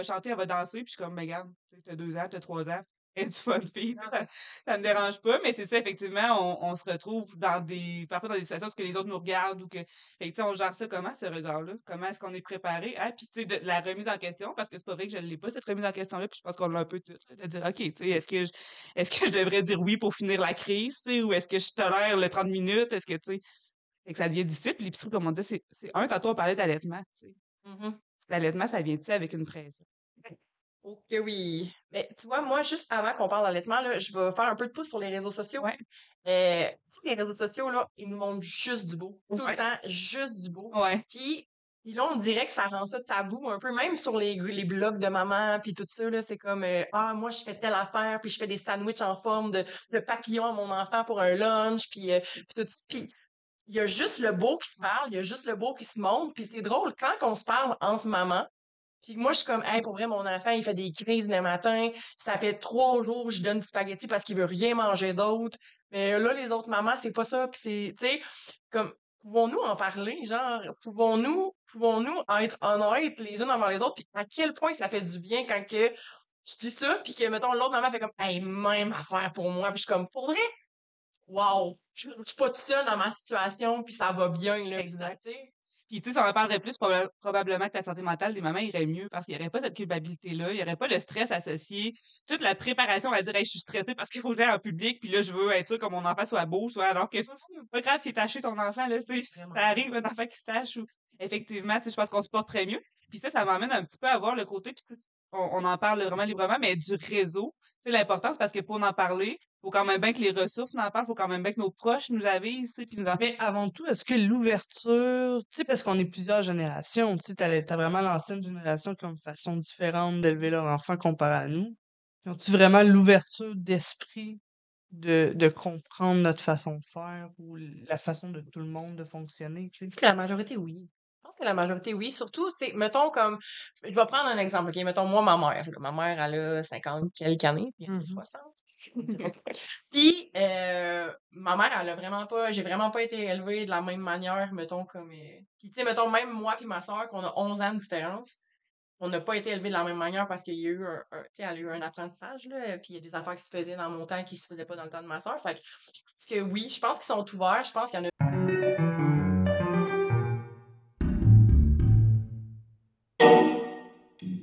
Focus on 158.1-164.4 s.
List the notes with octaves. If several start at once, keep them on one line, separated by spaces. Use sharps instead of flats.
C#3
F#3
F#4
D5
E3
D3
F#2
D5
F3
G4
G4
A#2
G3
A2
D2
A2
B3 D4 D#4 F#4 A#4 B4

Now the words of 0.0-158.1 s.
va chanter, elle va danser, puis je suis comme, mais regarde, tu t'as deux ans, t'as trois ans, et du fun feed. Ça, ça me dérange pas, mais c'est ça, effectivement, on, on se retrouve dans des, parfois dans des situations où que les autres nous regardent ou que, fait on gère ça comment, ce regard-là? Comment est-ce qu'on est préparé? Ah, puis, tu sais, de la remise en question, parce que c'est pas vrai que je l'ai pas, cette remise en question-là, puis je pense qu'on l'a un peu tout, là, de dire, OK, tu sais, est-ce que je, est-ce que je devrais dire oui pour finir la crise, tu sais, ou est-ce que je tolère le 30 minutes? Est-ce que, tu sais, fait que ça devient difficile. Puis l'épicerie, comme on dit, c'est, c'est un, tantôt on parlait d'allaitement, tu sais. Mhm. L'allaitement, ça vient-tu avec une pression? Ok, oui. Mais tu vois, moi, juste avant qu'on parle d'allaitement, là, je vais faire un peu de pouce sur les réseaux sociaux. Ouais. Euh, les réseaux sociaux, là, ils nous montrent juste du beau. Tout Ouais. le temps, juste du beau. Ouais. Puis, puis là, on dirait que ça rend ça tabou un peu, même sur les, les blogs de maman, puis tout ça, là, c'est comme, euh, ah, moi, je fais telle affaire, puis je fais des sandwichs en forme de, de papillon à mon enfant pour un lunch, puis, euh, puis tout Puis, il y a juste le beau qui se parle, il y a juste le beau qui se montre, puis c'est drôle, quand on se parle entre mamans, puis moi, je suis comme, hey, pour vrai, mon enfant, il fait des crises le matin. Ça fait trois jours je donne du spaghetti parce qu'il veut rien manger d'autre. Mais là, les autres mamans, c'est pas ça. Puis c'est, tu sais, comme, pouvons-nous en parler? Genre, pouvons-nous, pouvons-nous être honnêtes les unes envers les autres? Puis à quel point ça fait du bien quand que je dis ça, puis que, mettons, l'autre maman fait comme, hey, même affaire pour moi. Puis je suis comme, pour vrai? Wow! Je suis pas toute seule dans ma situation, puis ça va bien, là. Exact. tu sais. Puis, tu sais, ça en parlerait plus, proba- probablement que la santé mentale des mamans irait mieux parce qu'il n'y aurait pas cette culpabilité-là, il n'y aurait pas le stress associé, toute la préparation, on va dire, Hey, je suis stressée parce qu'il faut faire en public, puis là, je veux être sûr que mon enfant soit beau, soit alors que c'est pas grave s'il est taché ton enfant, là, ça arrive, un enfant qui se tache ou, effectivement, tu sais, je pense qu'on se porte très mieux. Puis ça, ça m'amène un petit peu à voir le côté, puis on, on en parle vraiment librement, mais du réseau, c'est l'importance parce que pour en parler, faut quand même bien que les ressources nous en parlent, faut quand même bien que nos proches nous avisent, tu sais, puis nous en Mais avant tout, est-ce que l'ouverture, tu sais, parce qu'on est plusieurs générations, tu sais, t'as, vraiment l'ancienne génération qui a une façon différente d'élever leur enfant comparé à nous? Ont-tu vraiment l'ouverture d'esprit de, de comprendre notre façon de faire ou la façon de tout le monde de fonctionner, tu sais? que la majorité, oui. Je pense que la majorité, oui. Surtout, c'est, mettons, comme, je vais prendre un exemple, OK? Mettons, moi, ma mère, là. Ma mère, elle a 50 quelques années, puis elle a Mhm. 60. je dirais. Puis, euh, ma mère, elle a vraiment pas, j'ai vraiment pas été élevée de la même manière, mettons, comme, euh, tu sais, mettons, même moi puis ma soeur, qu'on a 11 ans de différence, on n'a pas été élevés de la même manière parce qu'il y a eu un, un- tu sais, elle a eu un apprentissage, là, puis il y a des affaires qui se faisaient dans mon temps qui se faisaient pas dans le temps de ma soeur. Fait que, parce que oui, je pense qu'ils sont ouverts, je pense qu'il y en